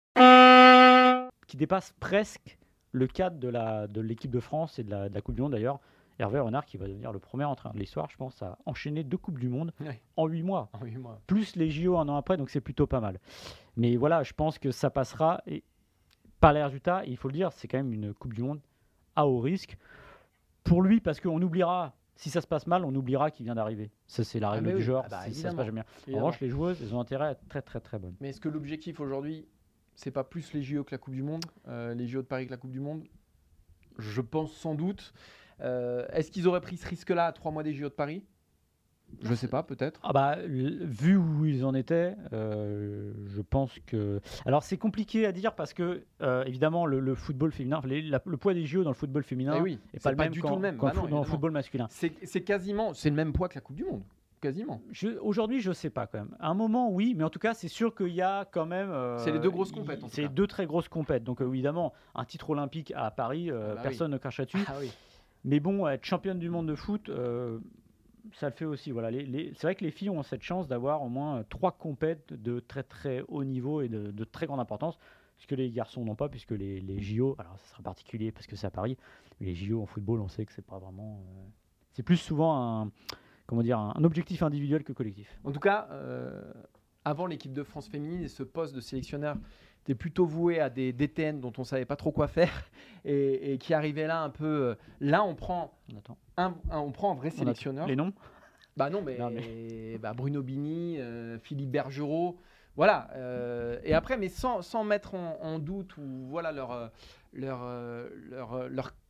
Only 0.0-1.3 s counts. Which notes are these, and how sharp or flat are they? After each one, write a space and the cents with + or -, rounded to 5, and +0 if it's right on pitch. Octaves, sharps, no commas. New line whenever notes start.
B3 +45